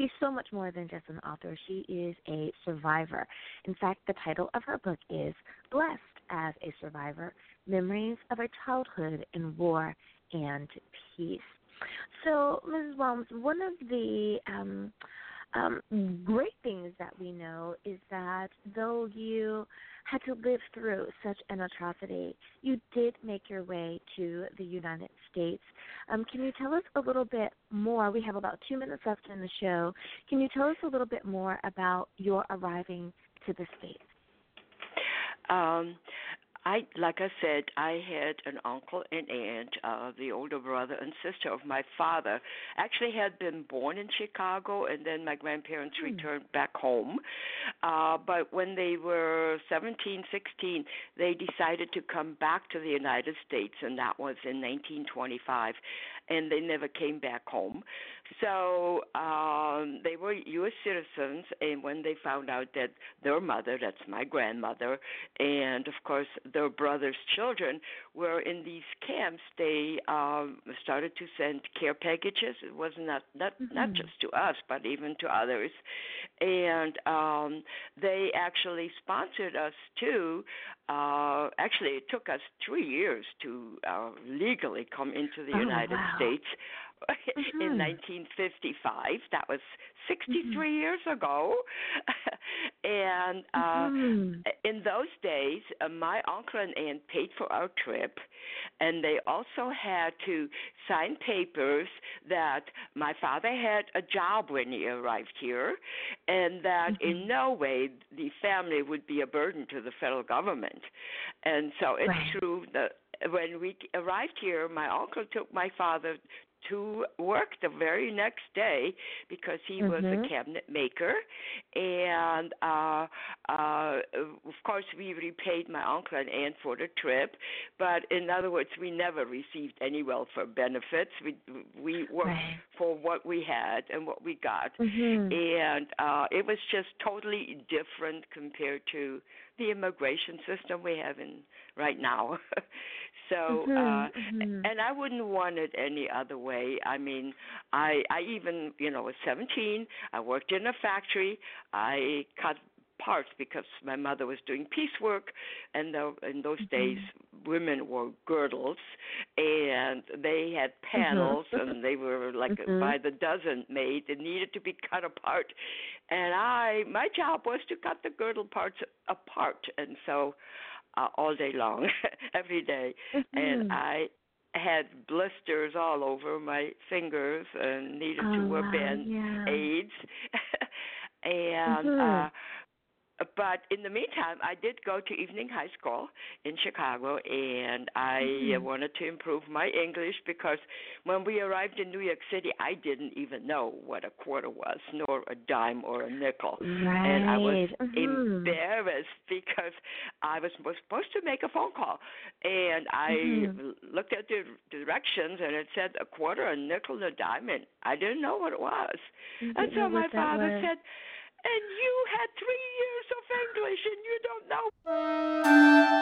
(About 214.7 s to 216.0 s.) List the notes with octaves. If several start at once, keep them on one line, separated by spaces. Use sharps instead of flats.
D#4 E5
D4 G5 A5